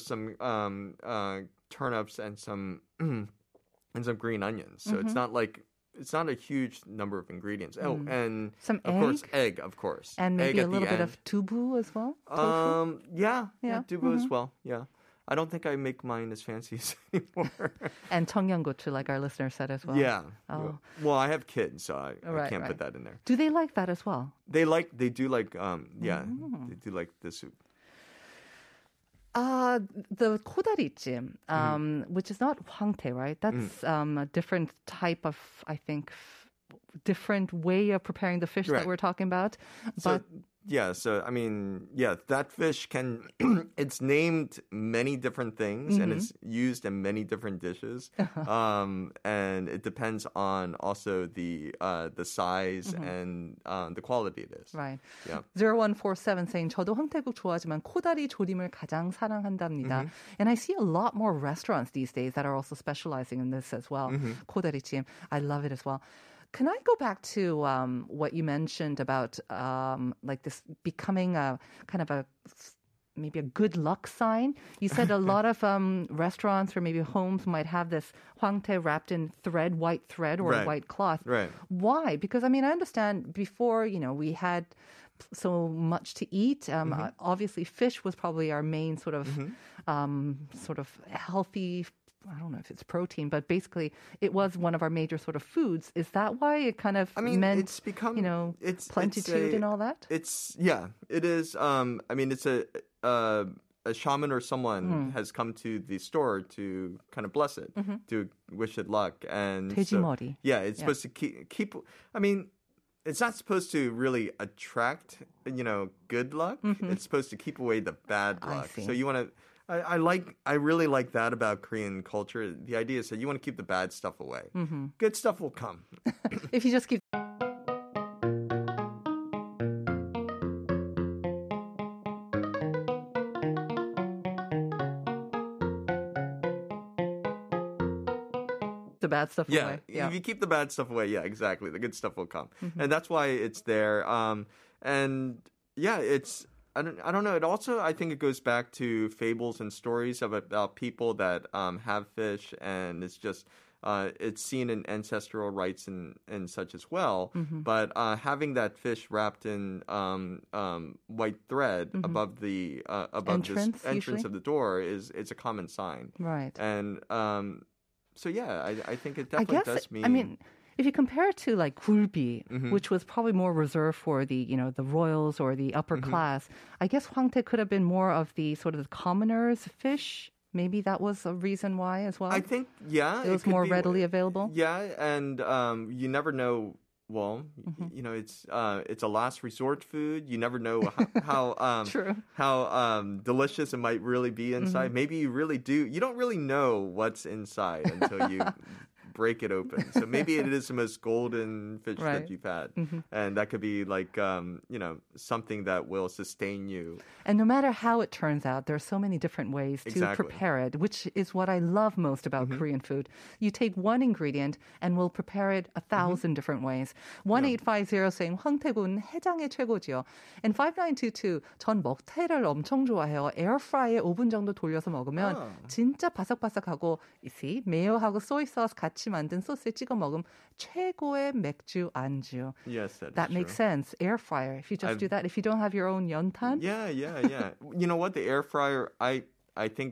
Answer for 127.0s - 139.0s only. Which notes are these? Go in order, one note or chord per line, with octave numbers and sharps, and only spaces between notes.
G#3 F#5
B3 F5
B3 D#5
G#3 D#5
A#2 F4
A#2 F#4
F#4
G#3 G#4
D#4
G#3
A#2
F2 F5
A#3
D#5
F2
F2 C#5
F2
F3
G#3
G#3
G#3
G#2 C#5
D#5
C#5
D#3
B4
B3
A#3 B4
F4
D#3
F#4
A#3
F4
F#3 F4
F#3
F#4
D#3
G#4
C#3 F#4
A#3 F#4
A#3 G#4
F2 A#4
F3 F#5
C#3 F#5
F3 B4
G#3
F3
G#3 B4
F3 G#4
F2 A#4
B3 A#4
B3
B4
G#3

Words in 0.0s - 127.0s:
some um uh turnips and some and some green onions. So Mm-hmm. it's not like it's not a huge number of ingredients. Oh, and Mm. Some of course egg? egg, of course, and maybe Egg a at the little bit end. of tubu as well. Tofu? Um, yeah, yeah, Yeah. dubu as well. Yeah, I don't think I make mine as fancy as anymore. and 청양고추, like our listener said as well. yeah. Oh. Well, I have kids, so I, I Right, can't right. put that in there. Do they like that as well? They like, they do like, um, yeah, Mm. they do like the soup. Uh, the kodarichim, um, mm. which is not hwangtae, right? That's mm. um, a different type of, I think, different way of preparing the fish right. that we're talking about. But yeah, so I mean, yeah, that fish can, it's named many different things and Mm-hmm. it's used in many different dishes. Uh-huh. um, and it depends on also the, uh, the size Mm-hmm. and, uh, the quality it is. Right. Yeah. 0147 saying 저도 황태국 좋아하지만 코다리 조림을 가장 사랑한답니다. Mm-hmm. And I see a lot more restaurants these days that are also specializing in this as well. Mm-hmm. 코다리찜. I love it as well. Can I go back to um, what you mentioned about um, like this becoming a kind of a maybe a good luck sign. You said a lot of um, restaurants or maybe homes might have this 황태 wrapped in thread, white thread or Right. white cloth. Right. Why? Because I mean, I understand before, you know, we had so much to eat. Um, uh, Obviously, fish was probably our main sort of, um, sort of healthy. I don't know if it's protein, but basically, it was one of our major sort of foods. Is that why it kind of I mean, meant, it's become you know, it's plentitude it's a- and all that? It's yeah, it is. Um, I mean, it's a uh, a shaman or someone Hmm. has come to the store to kind of bless it, to wish it luck, and so- 돼지머리. yeah, it's Yeah. supposed to keep keep. I mean. it's not supposed to really attract, you know, good luck. It's supposed to keep away the bad Mm-hmm. I luck. see. So you want to. I, I like. I really like that about Korean culture. The idea is that you want to keep the bad stuff away. Good stuff will come. If you just keep